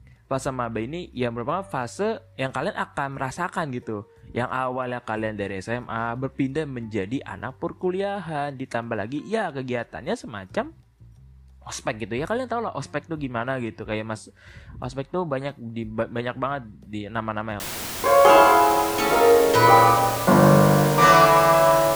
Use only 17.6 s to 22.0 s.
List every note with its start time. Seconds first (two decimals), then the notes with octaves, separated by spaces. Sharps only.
18.04 C5 C#5 F5
18.25 E4 G#4 C5 F5 F#5 C6
18.98 C#4 A4
19.10 A#4 D#5 F5
19.54 A#2 B4
19.67 D5 D#5 G5
20.27 G1 A#3
20.98 D3 E3 C#4 E4 D6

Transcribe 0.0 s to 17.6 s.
fase maba ini ya merupakan fase yang kalian akan merasakan gitu. Yang awalnya kalian dari SMA berpindah menjadi anak perkuliahan ditambah lagi ya kegiatannya semacam ospek gitu. Ya kalian tahu lah ospek tuh gimana gitu. Kayak mas ospek tuh banyak di banyak banget di nama-nama ya.